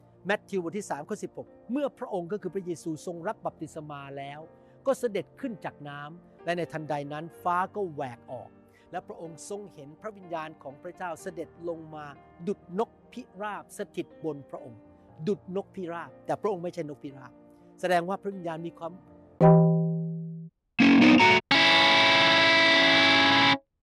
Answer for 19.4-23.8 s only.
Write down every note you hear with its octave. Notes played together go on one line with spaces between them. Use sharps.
E3 G4 D#5 G5 B5
A#3 C#4
B3 C4 D#4
A3 F#4 A#5
C#4 E4